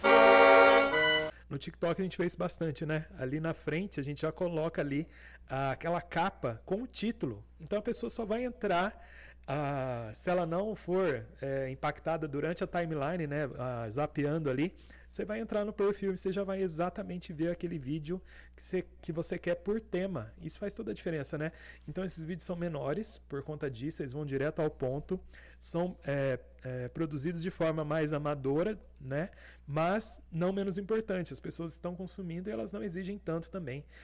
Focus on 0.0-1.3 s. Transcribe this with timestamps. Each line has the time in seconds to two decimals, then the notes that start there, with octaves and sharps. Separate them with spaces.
0.04 A3 C#4 G4 A#4
0.92 D#3 B5 F#6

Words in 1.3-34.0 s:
no TikTok a gente vê isso bastante, né? Ali na frente a gente já coloca ali aquela capa com o título. Então a pessoa só vai entrar se ela não for é, impactada durante a timeline, né, zapeando ali, você vai entrar no perfil e você já vai exatamente ver aquele vídeo que você, que você quer por tema. Isso faz toda a diferença, né? Então esses vídeos são menores por conta disso, eles vão direto ao ponto, são é, é, produzidos de forma mais amadora, né? Mas não menos importante. As pessoas estão consumindo e elas não exigem tanto também